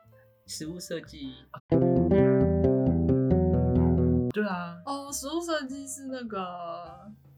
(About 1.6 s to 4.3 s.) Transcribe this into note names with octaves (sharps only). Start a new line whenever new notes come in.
C3 E3
F3
E2
G3
C3
E2
C3
E2
C3
E2 F#3
B2
E2
B2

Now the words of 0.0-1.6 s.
食物设计啊。